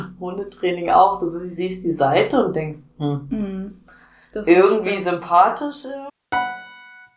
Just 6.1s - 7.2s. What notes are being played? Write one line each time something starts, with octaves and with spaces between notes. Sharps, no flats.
F#5 B5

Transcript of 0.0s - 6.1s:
Hundetraining auch. Du siehst die Seite und denkst, hm, Mhm. Das irgendwie so. sympathisch,